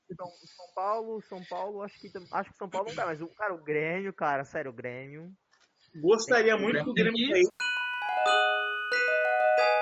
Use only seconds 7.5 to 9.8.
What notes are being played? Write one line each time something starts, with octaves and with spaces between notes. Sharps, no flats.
B5 F#6 D#7 F#7
B5
B5
G#5
F#5
D#5
G#4 D#6 F#6 D#7 F#7
B4 F#6 B6 D#7
D#5
F#5
D#5
B4 G#5 D#6 G#6 B6 D#7